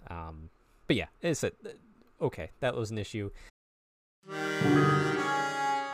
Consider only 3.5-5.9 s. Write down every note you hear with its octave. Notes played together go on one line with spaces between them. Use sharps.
D#3 G3
D3 F#4
D#6 G#6
C#4 G#4